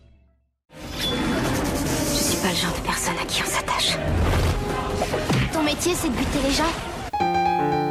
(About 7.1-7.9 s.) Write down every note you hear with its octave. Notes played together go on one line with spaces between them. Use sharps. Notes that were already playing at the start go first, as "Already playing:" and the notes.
G#5
F3 G5
G5
G#5
D3
G5